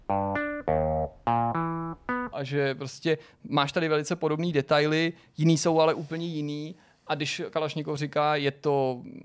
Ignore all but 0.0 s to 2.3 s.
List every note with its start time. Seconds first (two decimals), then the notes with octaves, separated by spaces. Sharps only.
0.10 G2
0.35 D4
0.68 D#2
1.27 A#2
1.55 E3
2.09 B3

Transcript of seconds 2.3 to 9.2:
a že prostě máš tady velice podobné detaily, jiný jsou ale úplně jiný a když Kalašnikov říká, je to